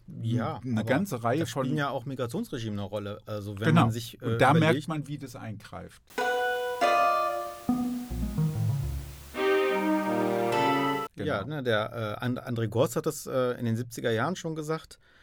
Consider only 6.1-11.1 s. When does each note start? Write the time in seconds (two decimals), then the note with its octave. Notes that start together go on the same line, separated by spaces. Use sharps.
6.18 B4 F#5
6.81 F4 D5 D#5
7.69 B3
8.10 A#1
8.22 G#3
8.38 D#3
8.55 A2
8.69 C#3
8.83 C#2
9.35 C4 D#4 G4
9.71 G3 D#4
10.07 A#2
10.52 C#3 A4 B5